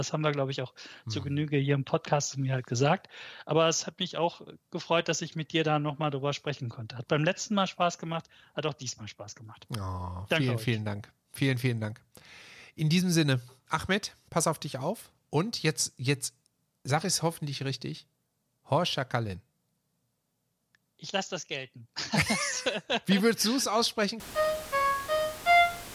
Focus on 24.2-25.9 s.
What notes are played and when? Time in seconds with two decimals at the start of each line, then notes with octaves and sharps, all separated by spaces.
24.35 D#5
24.72 C#5
25.09 D#5
25.46 F5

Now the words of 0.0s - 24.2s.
das haben wir, glaube ich, auch zu Mhm. Genüge hier im Podcast mir halt gesagt. Aber es hat mich auch gefreut, dass ich mit dir da nochmal drüber sprechen konnte. Hat beim letzten Mal Spaß gemacht, hat auch diesmal Spaß gemacht. Oh, Danke vielen, euch. vielen Dank. Vielen, vielen Dank. In diesem Sinne, Ahmed, pass auf dich auf. Und jetzt, jetzt sag ich es hoffentlich richtig. Horschakalin. Ich lasse das gelten. Wie würdest du es aussprechen?